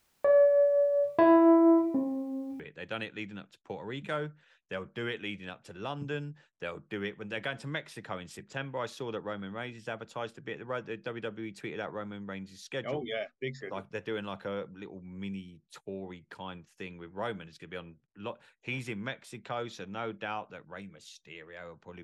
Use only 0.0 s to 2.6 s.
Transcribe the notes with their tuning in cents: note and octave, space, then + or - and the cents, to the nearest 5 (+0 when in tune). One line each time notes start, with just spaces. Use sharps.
D5 -45
E4 +10
C4 +40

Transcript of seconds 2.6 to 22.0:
it. They've done it leading up to Puerto Rico. They'll do it leading up to London. They'll do it when they're going to Mexico in September. I saw that Roman Reigns is advertised a bit. The the WWE tweeted out Roman Reigns' schedule. Oh yeah, big schedule. Like they're doing like a little mini Tory kind thing with Roman. It's gonna be on lot. He's in Mexico, so no doubt that Rey Mysterio will probably